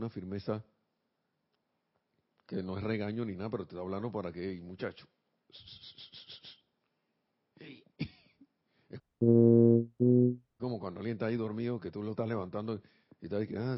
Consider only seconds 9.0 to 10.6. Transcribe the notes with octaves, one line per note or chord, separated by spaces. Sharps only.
A#2
B2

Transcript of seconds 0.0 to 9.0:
una firmeza que no es regaño ni nada, pero te está hablando para que, muchacho, es